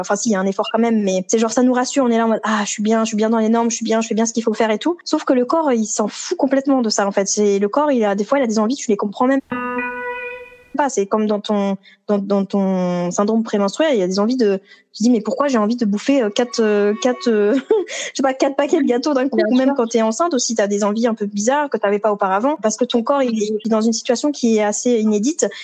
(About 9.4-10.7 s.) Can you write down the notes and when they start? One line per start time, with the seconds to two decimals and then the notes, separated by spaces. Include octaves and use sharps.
9.52 B3
9.78 B4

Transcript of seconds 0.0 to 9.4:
Enfin si il y a un effort quand même, mais c'est genre ça nous rassure. On est là en mode ah je suis bien, je suis bien dans les normes, je suis bien, je fais bien ce qu'il faut faire et tout. Sauf que le corps il s'en fout complètement de ça en fait. C'est le corps il a des fois il a des envies, tu les comprends même